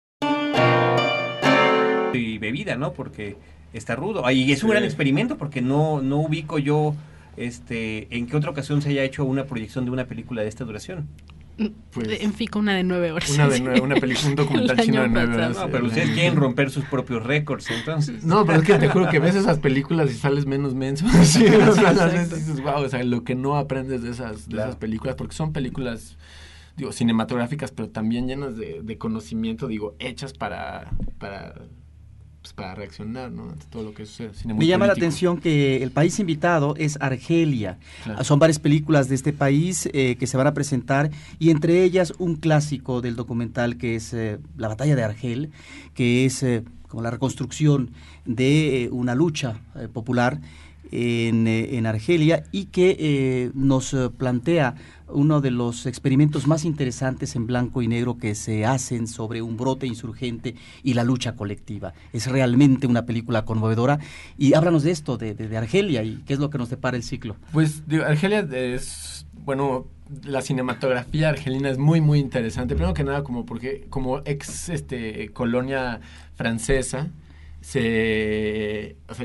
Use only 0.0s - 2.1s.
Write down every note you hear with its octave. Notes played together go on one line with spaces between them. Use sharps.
D4
B2 F3 A#3 C4
D5
F#3 A3 C4 D5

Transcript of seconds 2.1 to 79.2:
y bebida, ¿no? Porque está rudo. Y es un Sí. gran experimento porque no no ubico yo este en qué otra ocasión se haya hecho una proyección de una película de esta duración. Pues, en FICO una de nueve horas. Una de nueve, una película, un documental chino de nueve horas. No, pero ustedes quieren romper sus propios récords, entonces. No, pero es que te juro que ves esas películas y sales menos menso. Sí, o sea, las ves y dices, wow, o sea, lo que no aprendes de esas, de Claro. esas películas, porque son películas, digo, cinematográficas, pero también llenas de, de conocimiento, digo, hechas para, para, pues, para reaccionar, ¿no? Ante todo lo que sucede. Cine muy Me llama la atención que el país invitado es Argelia. Claro. Son varias películas de este país eh, que se van a presentar y entre ellas un clásico del documental que es eh, La batalla de Argel, que es eh, como la reconstrucción de una lucha popular en, eh, en Argelia y que eh, nos eh, plantea uno de los experimentos más interesantes en blanco y negro que se hacen sobre un brote insurgente y la lucha colectiva. Es realmente una película conmovedora y háblanos de esto, de, de- de Argelia y qué es lo que nos depara el ciclo. Pues digo, Argelia es, bueno, la cinematografía argelina es muy, muy interesante. Primero que nada, como porque como ex este, colonia francesa, se, o sea,